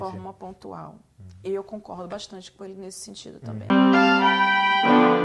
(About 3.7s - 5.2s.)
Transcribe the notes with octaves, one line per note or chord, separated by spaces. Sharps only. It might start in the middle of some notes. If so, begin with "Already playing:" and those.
Already playing: G3 C4
F5 A5
G5 B5
D3 F3 B3 D4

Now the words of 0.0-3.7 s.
forma pontual. Uhum. E eu concordo bastante com ele nesse sentido também.